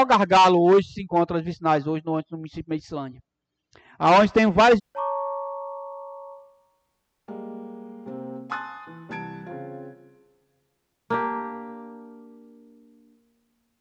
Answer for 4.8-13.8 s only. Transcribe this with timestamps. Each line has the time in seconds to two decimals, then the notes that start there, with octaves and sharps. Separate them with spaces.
4.95 C#5 A5 A#5 C#6 D6
7.28 G3 G#3 A#3
8.06 C3 A#3 C4
8.50 G#5 A5 C6 D#6 F#6 A6
8.87 E3
9.09 C2 E3 A5 G#6 D7
9.46 C#3 C4 F4
11.10 A#3 D4 G4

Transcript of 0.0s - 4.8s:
gargalo hoje se encontra as vicinais, hoje no, no município de Medicilândia aonde tem várias